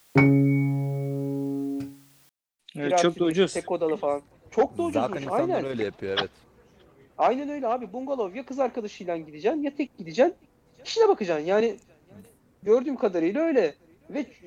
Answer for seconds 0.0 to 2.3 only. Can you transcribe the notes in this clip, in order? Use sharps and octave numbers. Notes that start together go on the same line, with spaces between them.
C#3 C#7